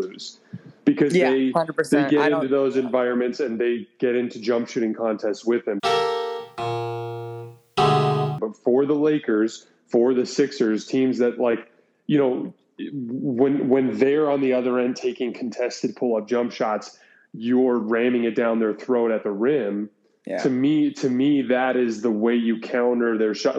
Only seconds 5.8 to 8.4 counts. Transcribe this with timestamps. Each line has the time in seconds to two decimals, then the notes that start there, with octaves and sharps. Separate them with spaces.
5.83 A#3 G4 A4 A#4
6.58 A#2
7.78 B2 D3 G#3 A3 G4